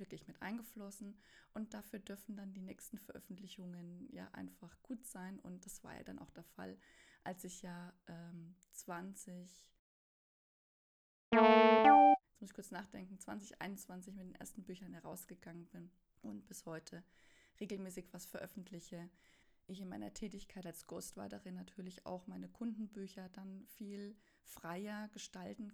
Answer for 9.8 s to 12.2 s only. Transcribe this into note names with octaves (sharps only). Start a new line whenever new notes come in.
A3 A#3
D4 G5